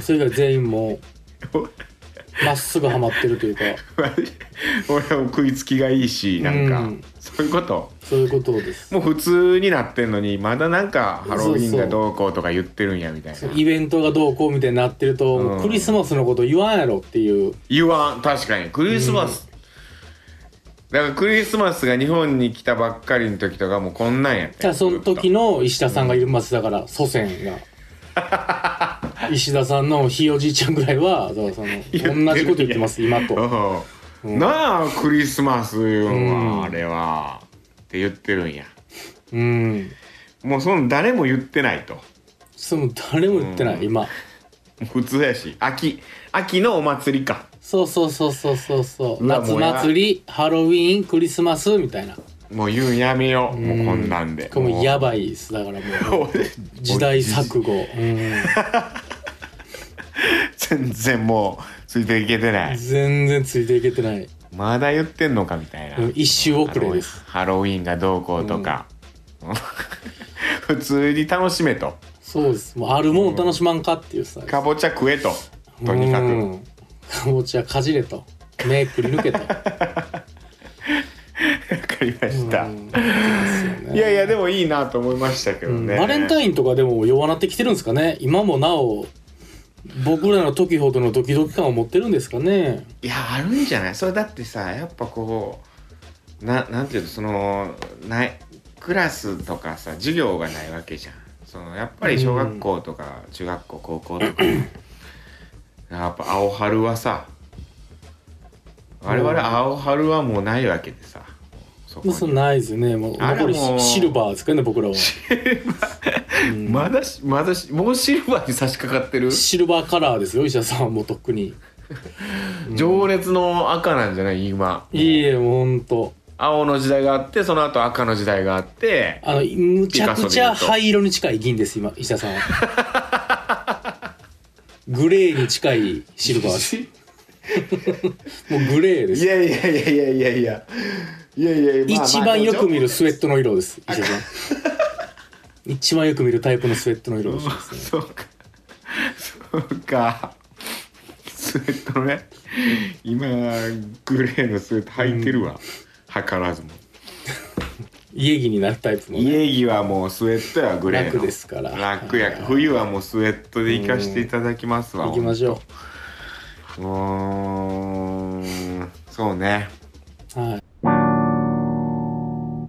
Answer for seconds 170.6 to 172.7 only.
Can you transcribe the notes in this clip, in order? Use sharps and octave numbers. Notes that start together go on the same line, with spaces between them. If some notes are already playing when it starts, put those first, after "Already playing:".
D#2 A#2 F#3 D4